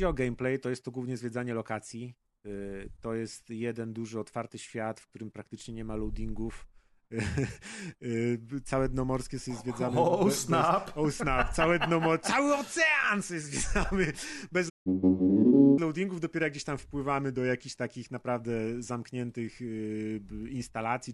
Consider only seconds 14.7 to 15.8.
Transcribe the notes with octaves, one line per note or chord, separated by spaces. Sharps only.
F#2
F#2
F#2
G2
A2
B2
C#3